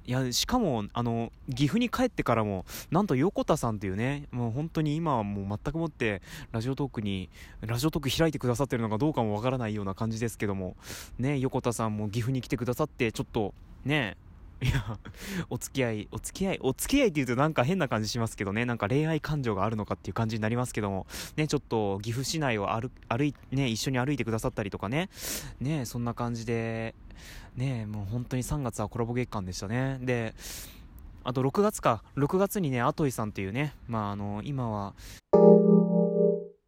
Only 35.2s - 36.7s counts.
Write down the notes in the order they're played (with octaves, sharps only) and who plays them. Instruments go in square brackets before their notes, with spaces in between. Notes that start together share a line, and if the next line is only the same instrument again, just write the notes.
[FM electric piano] F3 G#3 G4 G#4 A#4 D5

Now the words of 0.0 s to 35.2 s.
いや、しかも、あの、岐阜に帰ってからも、なんと横田さんっていうね、もう本当に今はもう全くもって、ラジオトークに、ラジオトーク開いてくださってるのかどうかもわからないような感じですけども、ね、横田さんも岐阜に来てくださって、ちょっと、ね、いや、お付き合い、お付き合い、お付き合いって言うとなんか変な感じしますけどね、なんか恋愛感情があるのかっていう感じになりますけども、ね、ちょっと岐阜市内を歩、歩い、ね、一緒に歩いてくださったりとかね、ね、そんな感じで、ね、もう本当に3月はコラボ月間でしたね。で、あと6月か、6月にね、アトイさんっていうね、まああの、今は、